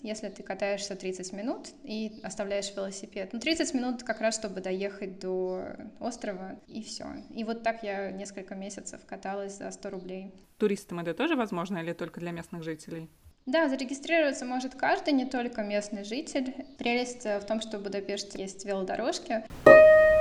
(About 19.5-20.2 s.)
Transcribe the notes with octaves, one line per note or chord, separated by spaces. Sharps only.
D#5